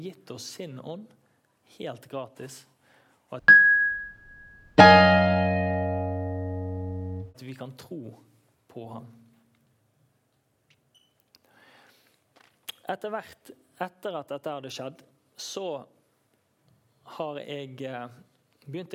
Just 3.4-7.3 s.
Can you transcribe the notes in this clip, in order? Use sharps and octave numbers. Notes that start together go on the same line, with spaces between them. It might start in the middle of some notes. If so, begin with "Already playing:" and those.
G#6
F#2 D#5 F5 G#5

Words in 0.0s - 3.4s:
gitt oss sin ånd helt gratis, og